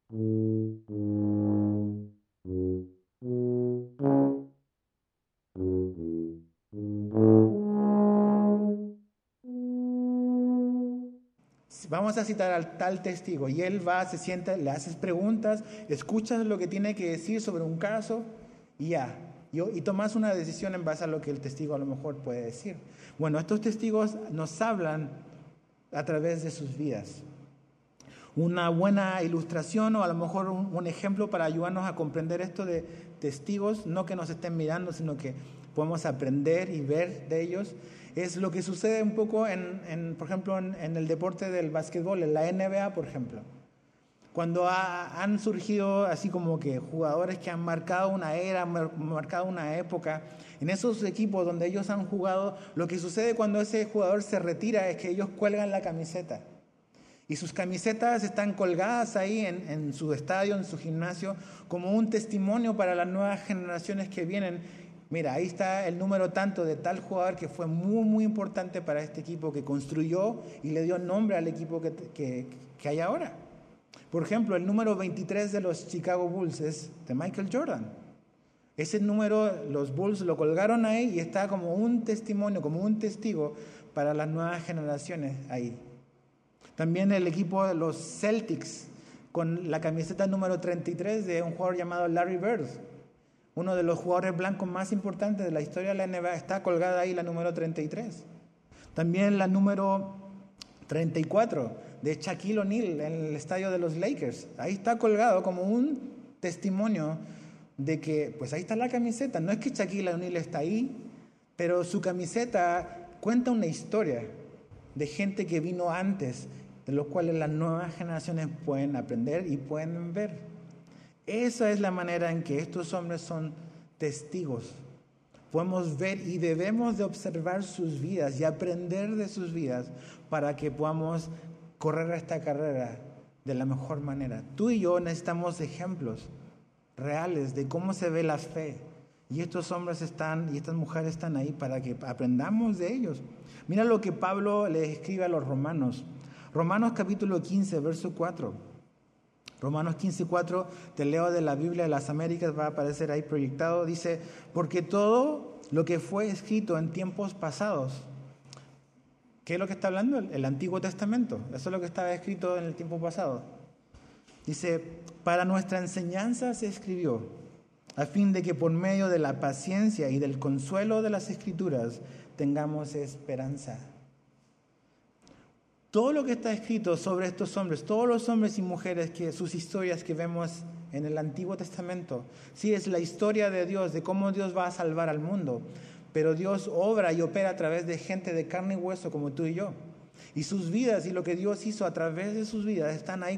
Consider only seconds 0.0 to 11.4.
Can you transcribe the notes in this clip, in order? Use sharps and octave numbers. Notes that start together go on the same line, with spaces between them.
A2
G#2
F#2
B2
C#3
F#2
E2
G#2
A2
G#3
B3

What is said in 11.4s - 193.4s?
Vamos a citar al tal testigo y él va, se sienta, le haces preguntas, escuchas lo que tiene que decir sobre un caso y ya, y, tomas una decisión en base a lo que el testigo a lo mejor puede decir. Bueno, estos testigos nos hablan a través de sus vidas. Una buena ilustración o a lo mejor un, ejemplo para ayudarnos a comprender esto de testigos, no que nos estén mirando, sino que podemos aprender y ver de ellos, es lo que sucede un poco, en, por ejemplo, en el deporte del básquetbol, en la NBA, por ejemplo. Cuando han surgido así como que jugadores que han marcado una era, marcado una época, en esos equipos donde ellos han jugado, lo que sucede cuando ese jugador se retira es que ellos cuelgan la camiseta. Y sus camisetas están colgadas ahí en, su estadio, en su gimnasio, como un testimonio para las nuevas generaciones que vienen. Mira, ahí está el número tanto de tal jugador que fue muy, muy importante para este equipo, que construyó y le dio nombre al equipo que, que, que hay ahora. Por ejemplo, el número 23 de los Chicago Bulls es de Michael Jordan. Ese número los Bulls lo colgaron ahí y está como un testimonio, como un testigo para las nuevas generaciones ahí. También el equipo de los Celtics con la camiseta número 33 de un jugador llamado Larry Bird. Uno de los jugadores blancos más importantes de la historia de la NBA está colgada ahí la número 33. También la número 34 de Shaquille O'Neal en el estadio de los Lakers. Ahí está colgado como un testimonio de que, pues ahí está la camiseta. No es que Shaquille O'Neal está ahí, pero su camiseta cuenta una historia de gente que vino antes, de los cuales las nuevas generaciones pueden aprender y pueden ver. Esa es la manera en que estos hombres son testigos. Podemos ver y debemos de observar sus vidas y aprender de sus vidas para que podamos correr esta carrera de la mejor manera. Tú y yo necesitamos ejemplos reales de cómo se ve la fe. Y estos hombres están y estas mujeres están ahí para que aprendamos de ellos. Mira lo que Pablo le escribe a los romanos. Romanos capítulo 15, verso 4. Romanos 15, 4, te leo de la Biblia de las Américas, va a aparecer ahí proyectado, dice, porque todo lo que fue escrito en tiempos pasados, ¿qué es lo que está hablando? El Antiguo Testamento, eso es lo que estaba escrito en el tiempo pasado. Dice, para nuestra enseñanza se escribió, a fin de que por medio de la paciencia y del consuelo de las escrituras tengamos esperanza. Todo lo que está escrito sobre estos hombres, todos los hombres y mujeres que sus historias que vemos en el Antiguo Testamento, sí es la historia de Dios, de cómo Dios va a salvar al mundo, pero Dios obra y opera a través de gente de carne y hueso como tú y yo. Y sus vidas y lo que Dios hizo a través de sus vidas están ahí